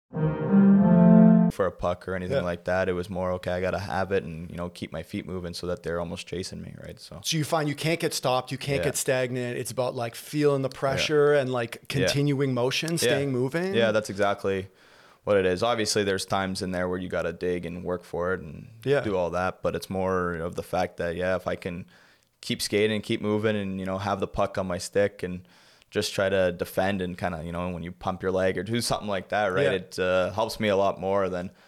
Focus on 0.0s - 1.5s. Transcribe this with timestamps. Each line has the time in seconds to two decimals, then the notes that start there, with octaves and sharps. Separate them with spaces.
0.14 D2 C3 D#3
0.46 D#3 G3
0.78 D#2 F3 A3